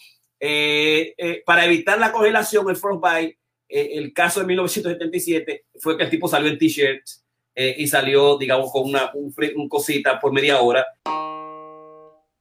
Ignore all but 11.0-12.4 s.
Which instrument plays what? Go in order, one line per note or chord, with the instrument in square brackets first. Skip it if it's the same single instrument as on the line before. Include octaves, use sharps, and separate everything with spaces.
[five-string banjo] D#3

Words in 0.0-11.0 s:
Eh, eh, para evitar la congelación, el frostbite, eh, el caso de 1977 fue que el tipo salió en t-shirt y salió, digamos, con una un, un cosita por media hora.